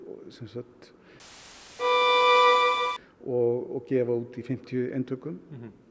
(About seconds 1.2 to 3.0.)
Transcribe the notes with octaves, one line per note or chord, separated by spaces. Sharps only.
B4 D6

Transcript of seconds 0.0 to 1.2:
sem sagt